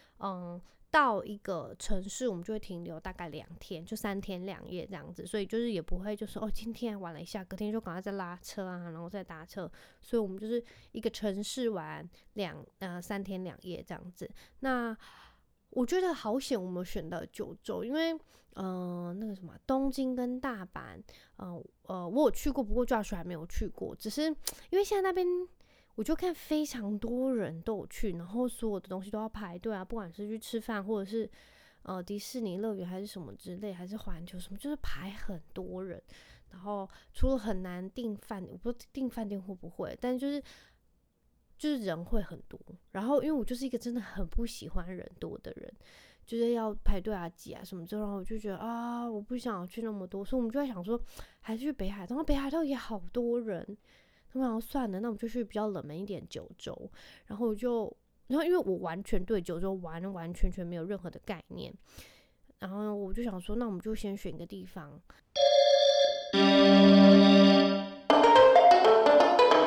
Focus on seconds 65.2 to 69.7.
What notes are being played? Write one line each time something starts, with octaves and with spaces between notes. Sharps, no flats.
C#5 D5 F5
G3 C#4 D5 D#5
D4
A#4
C5
F5
F#4
A3
D4
F4
B4
D#3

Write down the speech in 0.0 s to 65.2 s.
嗯。到一个城市，我们就会停留大概两天，就三天两夜这样子，所以就是也不会就是哦，今天玩了一下，隔天就赶快再拉车啊，然后再搭车，所以我们就是一个城市玩两呃三天两夜这样子。那我觉得好险，我们选的九州，因为嗯、呃、那个什么东京跟大阪，嗯呃，呃我有去过，不过 JR 还没有去过，只是因为现在那边。我就看非常多人都去，然后所有的东西都要排队啊，不管是去吃饭，或者是呃迪士尼乐园还是什么之类，还是环球什么，就是排很多人。然后除了很难订饭，我不知道订饭店会不会，但就是就是人会很多。然后因为我就是一个真的很不喜欢人多的人，就是要排队啊挤啊什么之后，然后我就觉得啊，我不想去那么多，所以我们就在想说，还是去北海道，北海道也好多人。然后算了，那我们就去比较冷门一点九州。然后就，然后因为我完全对九州完完全全没有任何的概念，然后我就想说，那我们就先选一个地方，